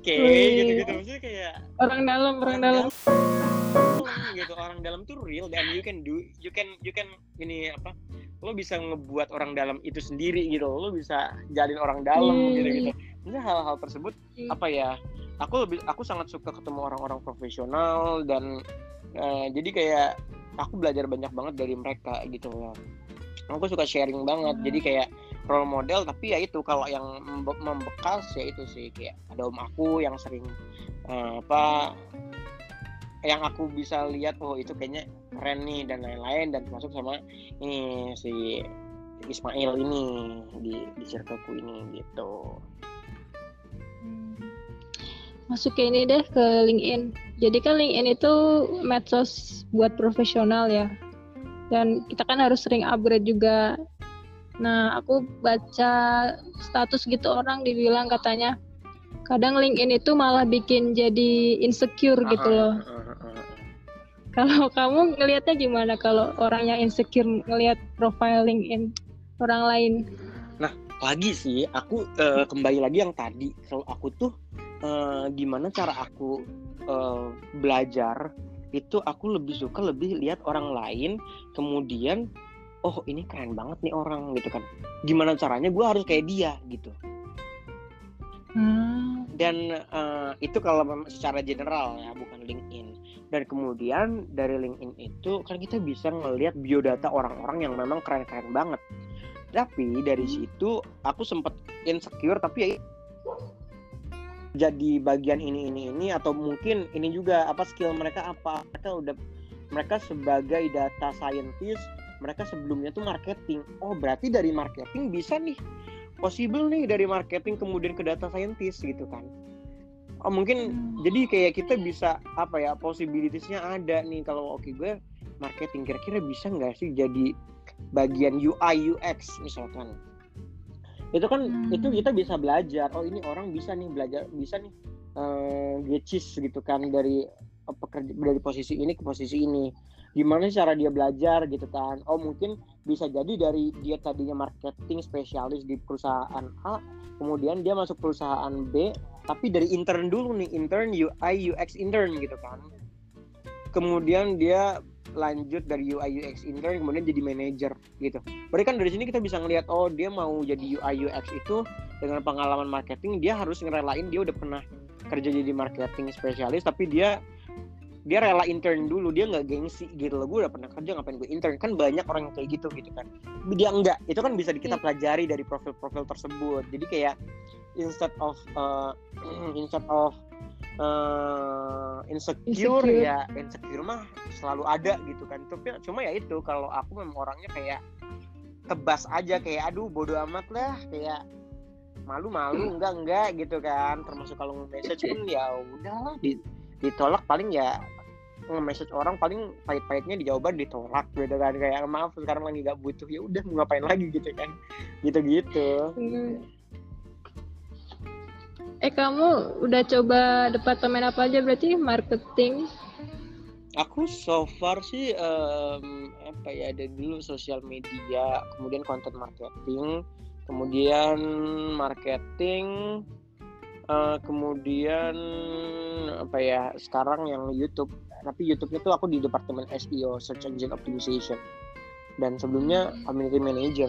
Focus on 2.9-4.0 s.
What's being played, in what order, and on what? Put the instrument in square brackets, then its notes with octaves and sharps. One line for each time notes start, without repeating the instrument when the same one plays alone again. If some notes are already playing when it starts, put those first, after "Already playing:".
[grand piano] A#2 F3 G#3 [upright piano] C#5 C#6
[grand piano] A#2 F3 G#3
[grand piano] C3 E3 G#3 C#4 [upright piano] C#5 C#6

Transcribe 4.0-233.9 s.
dalam gitu orang dalam tuh real dan you can do you can you can ini apa lo bisa ngebuat orang dalam itu sendiri gitu lo bisa jalin orang dalam hmm. gitu gitu maksudnya hal-hal tersebut hmm. apa ya aku lebih aku sangat suka ketemu orang-orang profesional dan uh, jadi kayak aku belajar banyak banget dari mereka gitu loh aku suka sharing banget hmm. jadi kayak role model tapi ya itu kalau yang membekas ya itu sih kayak ada om aku yang sering uh, apa yang aku bisa lihat oh itu kayaknya keren nih dan lain-lain dan termasuk sama ini si Ismail ini di di circleku ini gitu. Masuk ke ini deh ke LinkedIn. Jadi kan LinkedIn itu medsos buat profesional ya. Dan kita kan harus sering upgrade juga Nah, aku baca status gitu orang dibilang katanya kadang LinkedIn itu malah bikin jadi insecure gitu loh. Kalau kamu ngelihatnya gimana kalau orang yang insecure ngelihat profile LinkedIn orang lain? Nah, lagi sih aku uh, kembali lagi yang tadi kalau aku tuh uh, gimana cara aku uh, belajar itu aku lebih suka lebih lihat orang lain kemudian oh ini keren banget nih orang gitu kan. Gimana caranya gue harus kayak dia gitu. Hmm. dan uh, itu kalau secara general ya bukan LinkedIn. Dan kemudian dari LinkedIn itu kan kita bisa ngelihat biodata orang-orang yang memang keren-keren banget. Tapi dari hmm. situ aku sempat insecure tapi ya jadi bagian ini ini ini atau mungkin ini juga apa skill mereka apa? Mereka udah mereka sebagai data scientist mereka sebelumnya tuh marketing. Oh berarti dari marketing bisa nih. Possible nih dari marketing kemudian ke data scientist gitu kan. Oh mungkin hmm. jadi kayak kita bisa apa ya possibilitiesnya ada nih. Kalau oke okay, gue marketing kira-kira bisa nggak sih jadi bagian UI UX misalkan? Itu kan hmm. itu kita bisa belajar. Oh ini orang bisa nih belajar bisa nih uh, gecis gitu kan dari uh, pekerja dari posisi ini ke posisi ini gimana cara dia belajar gitu kan oh mungkin bisa jadi dari dia tadinya marketing spesialis di perusahaan A kemudian dia masuk perusahaan B tapi dari intern dulu nih intern UI UX intern gitu kan kemudian dia lanjut dari UI UX intern kemudian jadi manager gitu. Berarti kan dari sini kita bisa ngelihat oh dia mau jadi UI UX itu dengan pengalaman marketing dia harus ngerelain dia udah pernah kerja jadi marketing spesialis tapi dia dia rela intern dulu dia nggak gengsi gitu loh. Gue udah pernah kerja ngapain gue intern? Kan banyak orang yang kayak gitu gitu kan. Dia enggak itu kan bisa kita hmm. pelajari dari profil-profil tersebut. Jadi kayak instead of uh, instead of uh, insecure, insecure. ya insecure mah selalu ada gitu kan. Tapi cuma ya itu kalau aku memang orangnya kayak tebas aja kayak aduh bodoh amat lah kayak malu-malu. Hmm. enggak enggak gitu kan. Termasuk kalau nge-message pun ya udahlah ditolak paling ya nge-message orang paling pahit-pahitnya di jawaban ditolak gitu kan. Kayak maaf sekarang lagi gak butuh. Ya udah mau ngapain lagi gitu kan. Gitu-gitu. Hmm. Eh kamu udah coba departemen apa aja berarti? Marketing? Aku so far sih um, apa ya ada dulu sosial media, kemudian content marketing, kemudian marketing, uh, kemudian apa ya sekarang yang YouTube. Tapi YouTube itu aku di departemen SEO (Search Engine Optimization) dan sebelumnya community manager.